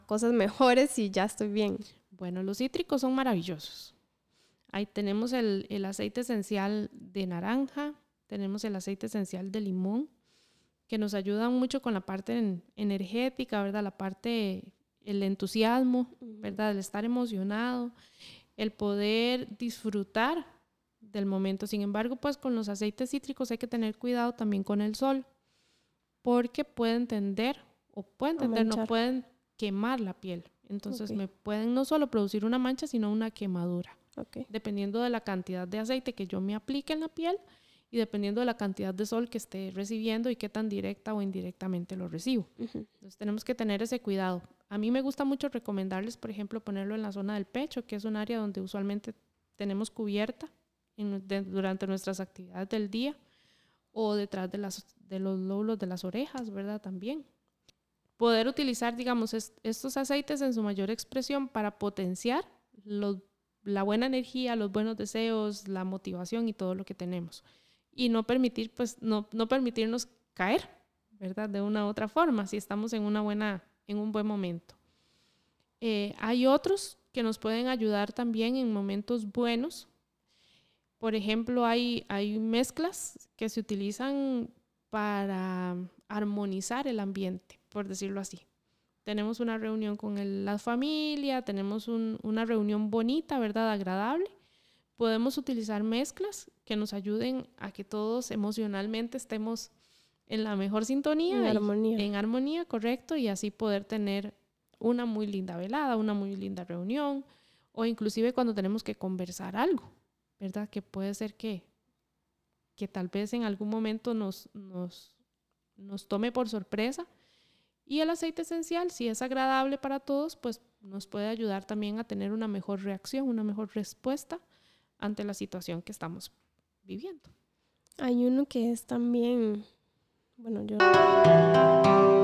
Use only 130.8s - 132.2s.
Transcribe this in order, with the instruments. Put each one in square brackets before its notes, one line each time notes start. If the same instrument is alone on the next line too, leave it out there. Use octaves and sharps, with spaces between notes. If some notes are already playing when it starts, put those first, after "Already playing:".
Already playing: [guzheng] G3 [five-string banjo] F#4
[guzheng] E4
E3
C4
G3